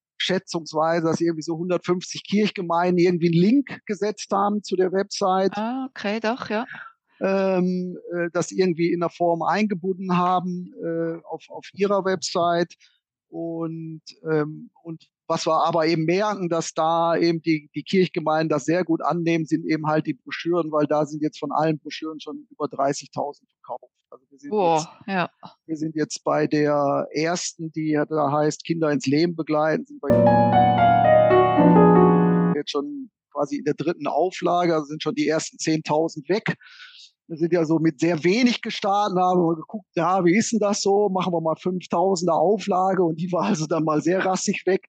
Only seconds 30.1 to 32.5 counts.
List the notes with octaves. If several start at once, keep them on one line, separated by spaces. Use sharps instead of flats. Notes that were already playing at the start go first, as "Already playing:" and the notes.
Already playing: A#2 F#3 B3 D5
G#5
F#5
F5
D#5
F#4
F3 B3 D4
G#4
F#4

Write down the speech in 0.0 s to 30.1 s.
schätzungsweise, dass irgendwie so 150 Kirchgemeinden irgendwie einen Link gesetzt haben zu der Website. Ah, okay, doch, ja. Ähm, äh, das irgendwie in der Form eingebunden haben äh, auf, auf ihrer Website. Und, ähm, und was wir aber eben merken, dass da eben die, die Kirchgemeinden das sehr gut annehmen, sind eben halt die Broschüren, weil da sind jetzt von allen Broschüren schon über 30.000 verkauft. Also wir sind, oh, jetzt, ja. wir sind jetzt bei der ersten, die da heißt Kinder ins Leben begleiten, sind wir